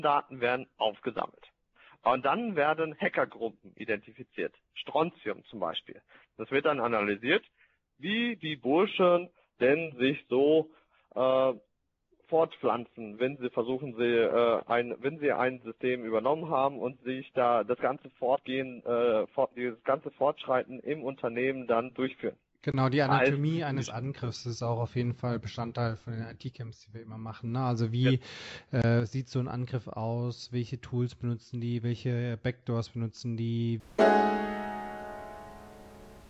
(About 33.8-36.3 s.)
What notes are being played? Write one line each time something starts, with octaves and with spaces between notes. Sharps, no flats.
G#3 A3 C#4 D#4 F#4 G#4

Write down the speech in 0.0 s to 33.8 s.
Daten werden aufgesammelt. Und dann werden Hackergruppen identifiziert. Strontium zum Beispiel. Das wird dann analysiert, wie die Burschen denn sich so äh, fortpflanzen, wenn sie versuchen, sie äh, ein, wenn sie ein System übernommen haben und sich da das ganze Fortgehen, äh, fort, dieses ganze Fortschreiten im Unternehmen dann durchführen. Genau, die Anatomie also, eines Angriffs ist auch auf jeden Fall Bestandteil von den IT-Camps, die wir immer machen. Ne? Also wie ja. äh, sieht so ein Angriff aus? Welche Tools benutzen die? Welche Backdoors benutzen die?